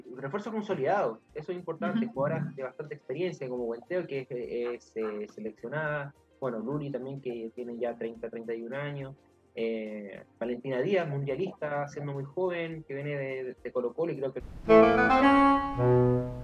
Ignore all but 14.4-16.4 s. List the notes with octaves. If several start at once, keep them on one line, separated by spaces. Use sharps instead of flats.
A2 E3 A3
A#3
B3
C4
C#4
B2